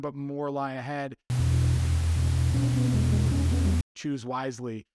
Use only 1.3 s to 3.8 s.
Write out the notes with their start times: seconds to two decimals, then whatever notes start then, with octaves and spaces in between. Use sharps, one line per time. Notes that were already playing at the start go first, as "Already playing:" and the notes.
Already playing: B2
1.39 E2
1.77 E2
2.16 B2
2.54 B2 C#4
2.74 B3
2.93 E2 G#3
3.12 G#3
3.31 E2 C#4
3.51 B3
3.64 G3